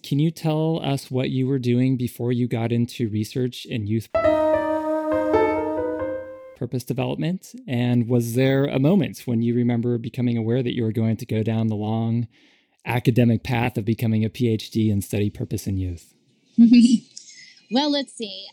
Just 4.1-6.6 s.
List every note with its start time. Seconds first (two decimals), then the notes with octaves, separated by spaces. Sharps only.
4.15 E5
4.24 D#4 D#5
4.53 D5
5.12 C5
5.33 A4
5.56 A#4
5.77 B4
5.99 C5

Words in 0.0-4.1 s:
Can you tell us what you were doing before you got into research and youth